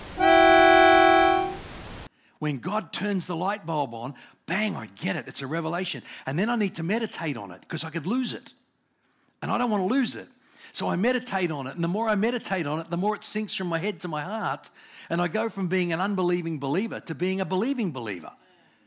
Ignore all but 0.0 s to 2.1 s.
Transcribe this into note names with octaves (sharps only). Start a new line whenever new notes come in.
E4 F#4 G5